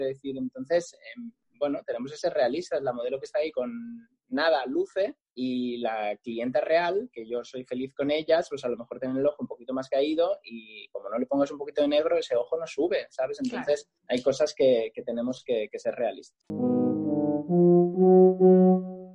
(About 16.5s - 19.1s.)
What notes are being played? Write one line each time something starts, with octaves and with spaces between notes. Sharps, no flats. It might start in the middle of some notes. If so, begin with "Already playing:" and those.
Already playing: G#2 D#3
B2 B3
D3 D4
F3 F4
F#3 F#4
F#3 F#4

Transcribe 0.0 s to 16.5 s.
decir. Entonces, em, bueno, tenemos ese realista, la modelo que está ahí con nada, luce, y la clienta real, que yo soy feliz con ellas, pues a lo mejor tienen el ojo un poquito más caído y como no le pongas un poquito de negro, ese ojo no sube, ¿sabes? Entonces hay cosas que, tenemos que, ser realistas.